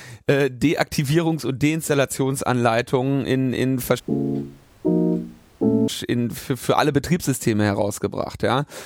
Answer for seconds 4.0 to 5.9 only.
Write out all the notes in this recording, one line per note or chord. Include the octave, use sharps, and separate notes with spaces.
C#3 A3 C#4 F4
F3 A#3 D#4 F#4
A#2 A3 C#4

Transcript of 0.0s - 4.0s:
äh, Deaktivierungs- und Deinstallationsanleitungen in, in,